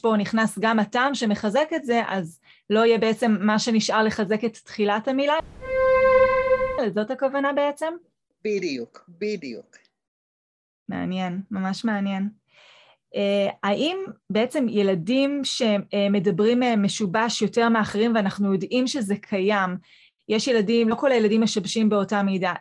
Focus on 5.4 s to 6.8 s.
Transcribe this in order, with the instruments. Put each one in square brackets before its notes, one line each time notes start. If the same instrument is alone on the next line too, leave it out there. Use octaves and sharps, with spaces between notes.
[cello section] C5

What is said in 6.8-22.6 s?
לזאת הכוונה בעצם? בדיוק, בדיוק. מעניין, ממש מעניין. Uh, האם בעצם ילדים שמדברים uh, משובש יותר מאחרים ואנחנו יודעים שזה קיים, יש ילדים, לא כל הילדים משבשים באותה מידה,